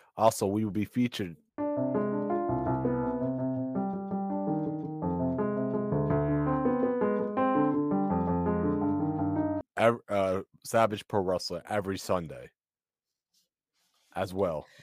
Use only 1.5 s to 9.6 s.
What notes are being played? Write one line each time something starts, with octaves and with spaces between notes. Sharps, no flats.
D4
C3
G#3
D4
F4
C2
C2
B3
C3
C3
C3
C3
G3
G3
G3
D4
D#3
D#3
D#3
F2
C3
G#3
C3
G#3
D2
D2
D3
C4
B3
B3
G#3
G#3
C4
D3
D3
G3
F2
F2
G#3
D3
G2
D#3
G2
D#4